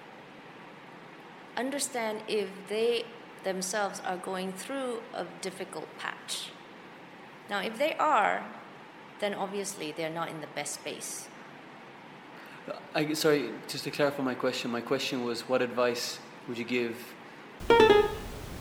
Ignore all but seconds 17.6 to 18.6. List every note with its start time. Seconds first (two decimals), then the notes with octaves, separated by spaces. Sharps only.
17.70 A#4
17.80 A4
17.90 G#4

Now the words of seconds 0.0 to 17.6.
Understand if they themselves are going through a difficult patch. Now, if they are, then obviously they're not in the best space. I, sorry, just to clarify my question, my question was what advice would you give